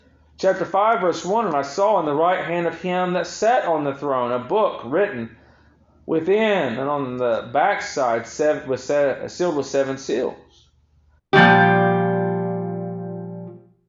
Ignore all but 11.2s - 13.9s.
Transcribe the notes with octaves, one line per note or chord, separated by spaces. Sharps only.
A#2 F3 G3 G4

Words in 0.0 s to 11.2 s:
Chapter 5, verse 1 And I saw in the right hand of him that sat on the throne a book written within, and on the backside sealed with seven seals.